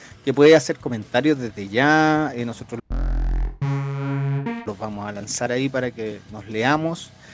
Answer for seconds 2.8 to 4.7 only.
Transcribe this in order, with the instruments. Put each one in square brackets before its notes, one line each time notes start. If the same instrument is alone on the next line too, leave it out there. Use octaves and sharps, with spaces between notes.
[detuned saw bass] F1
C#3
A#3